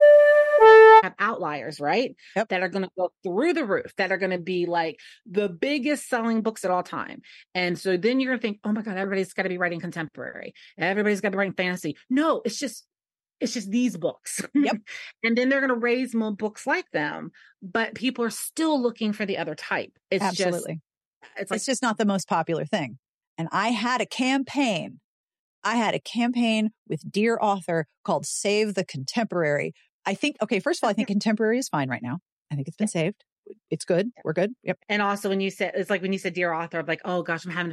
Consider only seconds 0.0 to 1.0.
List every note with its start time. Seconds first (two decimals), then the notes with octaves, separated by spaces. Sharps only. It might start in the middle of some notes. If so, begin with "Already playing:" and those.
Already playing: D5
0.59 A4